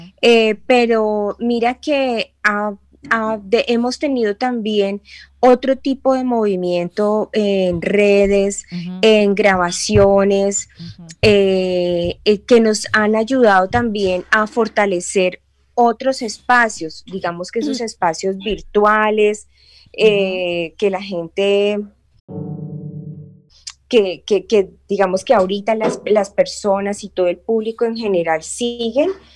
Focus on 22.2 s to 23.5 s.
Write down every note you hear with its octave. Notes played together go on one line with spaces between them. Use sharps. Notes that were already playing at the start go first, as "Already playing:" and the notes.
G#2 D3 D#3 F#3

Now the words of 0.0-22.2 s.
eh, pero mira que hemos tenido también otro tipo de movimiento en redes, en grabaciones, eh, eh, que nos han ayudado también a fortalecer otros espacios, digamos que esos espacios virtuales, eh, que la gente,